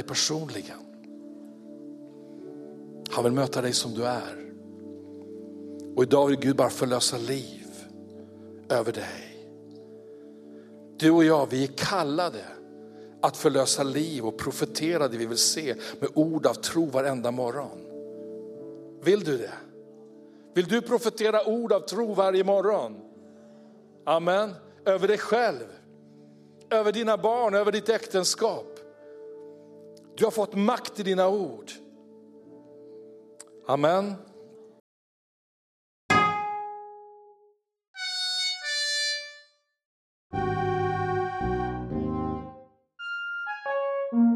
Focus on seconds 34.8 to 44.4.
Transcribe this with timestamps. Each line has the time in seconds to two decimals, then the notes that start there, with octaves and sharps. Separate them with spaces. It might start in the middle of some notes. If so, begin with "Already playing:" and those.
36.10 G#4
37.97 F#5
38.64 D5
40.33 G#1 G2 F#4 G5
41.41 B1
41.90 D#2 G#2 C4
42.99 F6
43.47 G#5
43.66 C#5
44.12 A#3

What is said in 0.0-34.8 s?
personligen. Han vill möta dig som du är. Och idag vill Gud bara förlösa liv över dig. Du och jag, vi är kallade att förlösa liv och profetera det vi vill se med ord av tro varenda morgon. Vill du det? Vill du profetera ord av tro varje morgon? Amen. Över dig själv, över dina barn, över ditt äktenskap. Du har fått makt i dina ord. Amen.